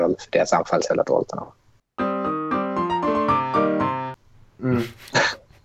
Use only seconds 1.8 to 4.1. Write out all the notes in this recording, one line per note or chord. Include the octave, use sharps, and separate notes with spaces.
G3 C4 D#6
D#3 D#6
G3 C4 D6
F3 C6
A#5
A3 D4 C6
C6
C3 D6
D#3 G3 A#3 D#4 D6
C3 C6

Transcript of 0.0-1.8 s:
roll för deras anfall är så dåligt